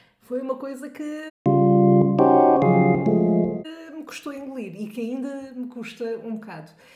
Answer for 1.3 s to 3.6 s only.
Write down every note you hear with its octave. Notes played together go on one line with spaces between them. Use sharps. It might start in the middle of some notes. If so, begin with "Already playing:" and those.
C#3 G3 F4
C#4 D#4 F#4 G4 C5
C#3 F3 F#3 G#4 F5
F3 G#3 A3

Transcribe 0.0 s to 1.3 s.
foi uma coisa que